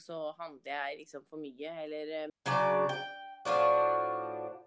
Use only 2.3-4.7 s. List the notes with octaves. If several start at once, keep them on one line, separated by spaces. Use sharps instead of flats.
C#3 F#3 D4 D5
G5
A2 F3 D4 F#4